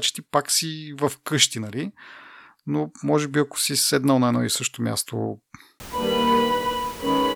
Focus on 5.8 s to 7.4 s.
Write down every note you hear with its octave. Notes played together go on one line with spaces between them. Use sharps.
D#3 G3 A#3 D4 B4 B5
D#3 G#3 C#4 B4 B5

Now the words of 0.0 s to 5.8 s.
че ти пак си в къщи, нали? Но може би ако си седнал на едно и също място